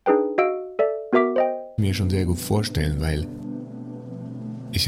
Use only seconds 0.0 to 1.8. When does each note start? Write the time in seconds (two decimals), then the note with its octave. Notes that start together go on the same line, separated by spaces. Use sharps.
0.06 D4 D#4 G#4 B4 G5
0.38 F#4 D#5 F5 E6 D7
0.79 A4 D5 E5
1.13 B3 F#4 A#4 E5 D6 B6
1.36 C5 D#5 G5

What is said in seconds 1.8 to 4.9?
mir schon sehr gut vorstellen, weil ich